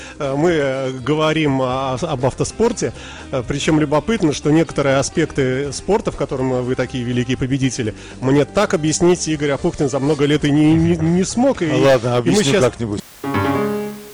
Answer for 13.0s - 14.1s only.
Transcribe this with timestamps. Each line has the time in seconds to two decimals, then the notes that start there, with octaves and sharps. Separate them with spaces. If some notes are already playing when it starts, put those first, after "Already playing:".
13.24 C#3
13.34 G2
13.44 C#3
13.55 G#3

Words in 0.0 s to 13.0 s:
Э, мы э, говорим об автоспорте. Э, Причем любопытно, что некоторые аспекты спорта, в котором вы такие великие победители, мне так объяснить Игорь Апухтин за много лет и не, не, не смог. И, Ладно, объясню и мы сейчас как-нибудь.